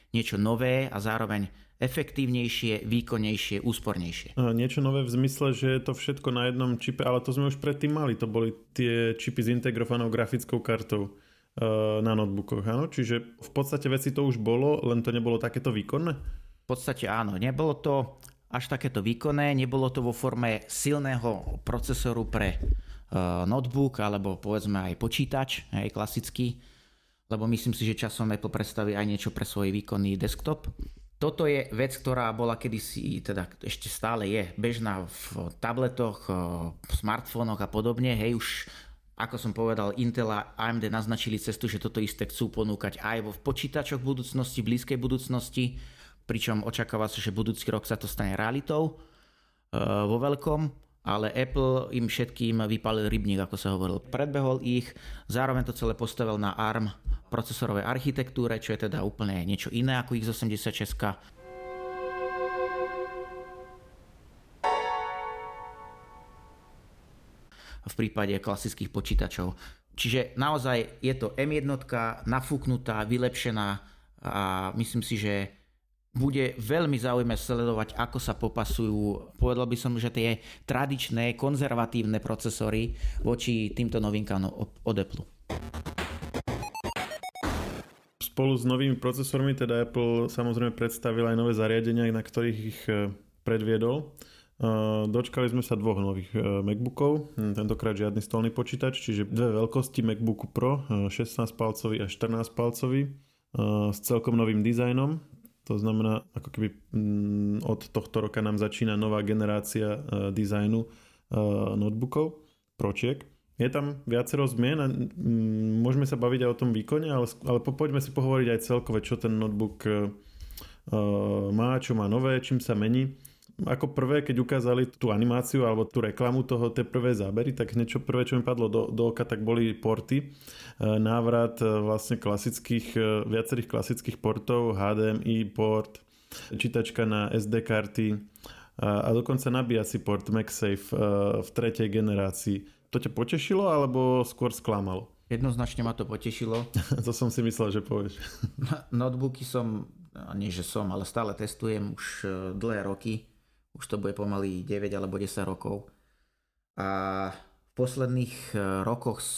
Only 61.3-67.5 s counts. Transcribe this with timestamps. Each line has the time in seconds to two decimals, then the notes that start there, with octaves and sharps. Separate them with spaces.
61.41 F#4 C5
64.64 A4 B4 C#5 F#5 A#5